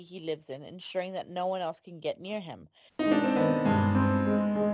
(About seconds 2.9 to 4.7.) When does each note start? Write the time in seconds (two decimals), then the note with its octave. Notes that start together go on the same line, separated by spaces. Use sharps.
2.99 D#4
3.06 G#3
3.11 D4
3.24 C4
3.36 D#3 B3
3.65 G2 G#3
3.95 C4
4.26 G#3
4.56 G#3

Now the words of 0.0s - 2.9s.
he lives in, ensuring that no one else can get near him.